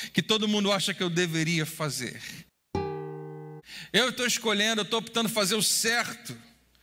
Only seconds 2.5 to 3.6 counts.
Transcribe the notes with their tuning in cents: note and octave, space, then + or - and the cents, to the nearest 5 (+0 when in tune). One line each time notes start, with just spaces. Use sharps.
D#3 -25 G4 +0 G#5 -10